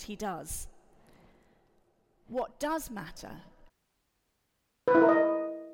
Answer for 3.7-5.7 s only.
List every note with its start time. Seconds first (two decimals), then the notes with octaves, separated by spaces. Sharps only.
4.88 B4
4.95 E4
5.02 A#4
5.09 D#5